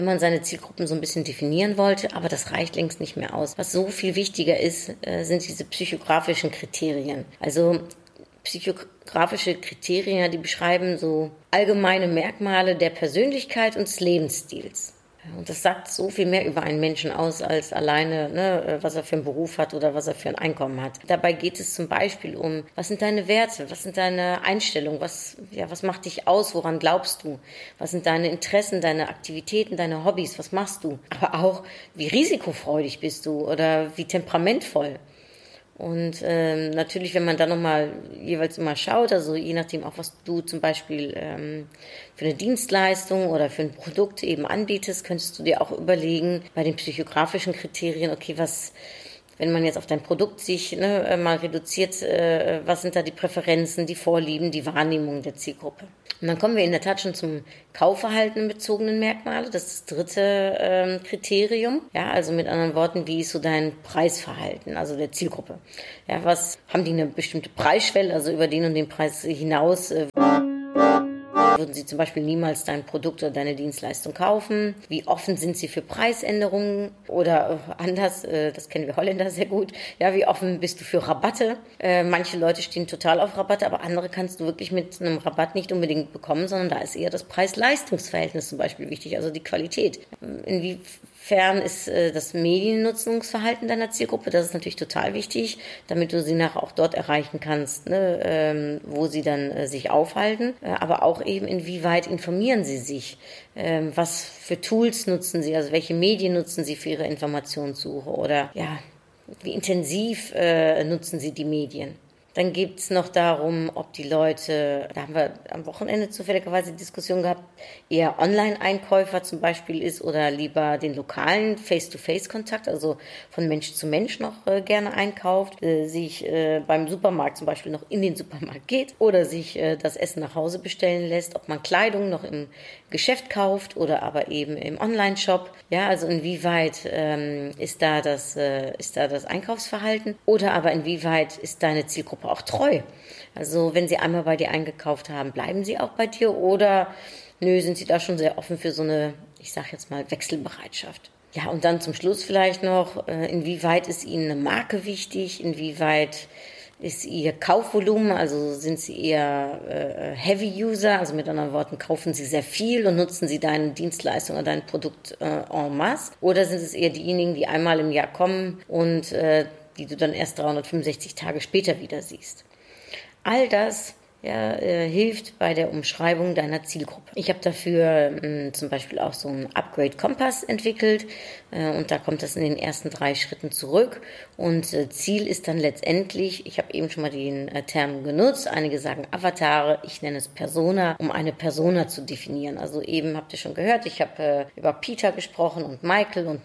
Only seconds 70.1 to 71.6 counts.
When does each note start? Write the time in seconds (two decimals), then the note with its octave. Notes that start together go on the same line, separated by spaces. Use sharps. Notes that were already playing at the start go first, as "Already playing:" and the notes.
70.16 D3 G3 A#3 C#4 D4 G4
70.75 D3 G3 A#3 C#4 D4 G4
71.35 D3 G3 A#3 D4 G4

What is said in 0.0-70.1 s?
man seine Zielgruppen so ein bisschen definieren wollte, aber das reicht längst nicht mehr aus. Was so viel wichtiger ist, äh, sind diese psychografischen Kriterien. Also psychografische Kriterien, die beschreiben so allgemeine Merkmale der Persönlichkeit und des Lebensstils. Und das sagt so viel mehr über einen Menschen aus, als alleine, ne, was er für einen Beruf hat oder was er für ein Einkommen hat. Dabei geht es zum Beispiel um, was sind deine Werte, was sind deine Einstellungen, was, ja, was macht dich aus, woran glaubst du, was sind deine Interessen, deine Aktivitäten, deine Hobbys, was machst du, aber auch, wie risikofreudig bist du oder wie temperamentvoll. Und ähm, natürlich, wenn man dann nochmal jeweils immer schaut, also je nachdem auch, was du zum Beispiel ähm, für eine Dienstleistung oder für ein Produkt eben anbietest, könntest du dir auch überlegen, bei den psychografischen Kriterien, okay, was, wenn man jetzt auf dein Produkt sich ne, äh, mal reduziert, äh, was sind da die Präferenzen, die Vorlieben, die Wahrnehmung der Zielgruppe. Und dann kommen wir in der Tat schon zum Kaufverhalten bezogenen Merkmale. Das ist das dritte ähm, Kriterium. Ja, also mit anderen Worten, wie ist so dein Preisverhalten, also der Zielgruppe? Ja, was haben die eine bestimmte Preisschwelle, also über den und den Preis hinaus äh,